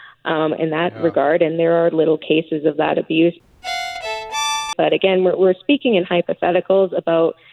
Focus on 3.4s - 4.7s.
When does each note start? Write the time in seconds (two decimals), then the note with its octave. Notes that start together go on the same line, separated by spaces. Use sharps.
3.63 F5 F#5
4.02 A4 E5
4.31 A5 D6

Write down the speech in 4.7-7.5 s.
But again, we're, we're speaking in hypotheticals about